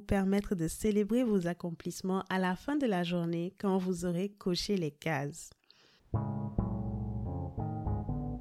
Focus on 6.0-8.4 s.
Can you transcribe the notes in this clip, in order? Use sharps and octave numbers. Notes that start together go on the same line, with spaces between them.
A2 C#3 G#3
B1 A2 F#3 G#3
F2 C#3
A2 C3 D#3
G1 C#2 G#2 G#3
A1 D3 B3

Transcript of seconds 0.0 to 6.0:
permettre de célébrer vos accomplissements à la fin de la journée quand vous aurez coché les cases.